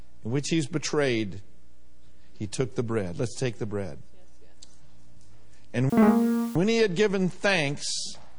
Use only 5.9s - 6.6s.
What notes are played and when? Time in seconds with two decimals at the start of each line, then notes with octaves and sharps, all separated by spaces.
5.92 A#3
5.97 A3
6.02 G#3
6.07 A#3